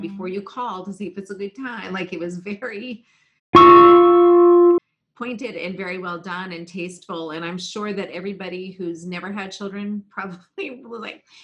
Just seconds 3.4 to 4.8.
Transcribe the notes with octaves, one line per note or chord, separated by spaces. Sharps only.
F4 C#6 E6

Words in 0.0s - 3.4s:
before you call to see if it's a good time. Like it was very